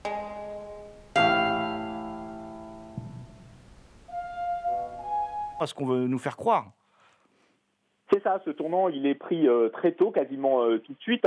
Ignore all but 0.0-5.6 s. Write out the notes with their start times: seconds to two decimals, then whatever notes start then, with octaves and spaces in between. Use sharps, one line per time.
0.05 G#3
1.16 A2 E3 G4 F5
4.10 F5
4.67 B2
4.99 G#5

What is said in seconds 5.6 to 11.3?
à ce qu'on veut nous faire croire. C'est ça, ce tournant, il est pris euh, très tôt, quasiment euh, tout de suite,